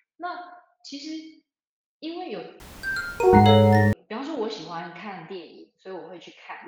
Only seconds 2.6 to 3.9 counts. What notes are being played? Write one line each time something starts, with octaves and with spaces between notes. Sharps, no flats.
G6
F6
F#4 A#4 D#7
G#2 F#5 A#5 C7
A4 C#5 F5
A6 A#6